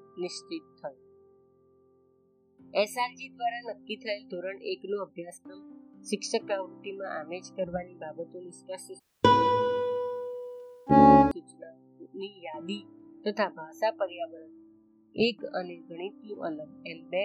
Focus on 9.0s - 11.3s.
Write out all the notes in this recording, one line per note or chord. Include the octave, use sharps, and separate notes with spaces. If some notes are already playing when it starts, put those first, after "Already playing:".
B4
D2 C#4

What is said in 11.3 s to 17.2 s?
સૂચનાની યાદી તથા ભાષા પર્યાવરણ એક અને ગણિતનું અલગ. એમ બે